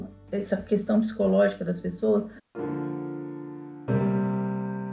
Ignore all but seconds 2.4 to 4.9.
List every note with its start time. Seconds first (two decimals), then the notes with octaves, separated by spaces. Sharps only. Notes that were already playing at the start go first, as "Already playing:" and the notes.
2.55 D3 F3 A#3 F4
3.88 C3 G3 A#3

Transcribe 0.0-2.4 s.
essa questão psicológica das pessoas,